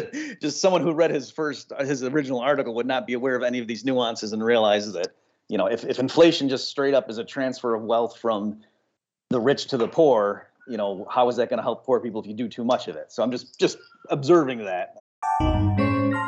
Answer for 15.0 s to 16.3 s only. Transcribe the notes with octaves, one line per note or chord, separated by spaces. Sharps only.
F#5 G5 A5 D6
G1 D#2 B2 D#4
G2
A2 G#3 C#4 C5 C#6
A5 C6 F6 A#6